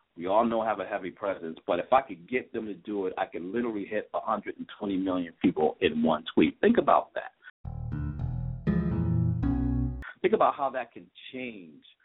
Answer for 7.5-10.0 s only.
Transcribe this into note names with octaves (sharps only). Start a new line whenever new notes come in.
D#1
D2
E1
D2 E3 F3 G#3
F2 A#2 E3
B1 B2 C#4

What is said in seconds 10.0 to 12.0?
Think about how that can change